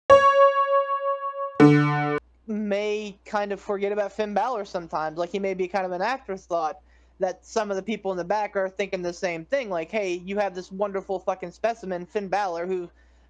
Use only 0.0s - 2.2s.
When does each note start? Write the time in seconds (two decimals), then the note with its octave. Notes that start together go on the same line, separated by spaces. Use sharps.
0.10 C#5
1.60 D3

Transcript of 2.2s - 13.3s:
may kind of forget about Finn Balor sometimes. Like he may be kind of an afterthought. That some of the people in the back are thinking the same thing. Like, hey, you have this wonderful fucking specimen, Finn Balor, who,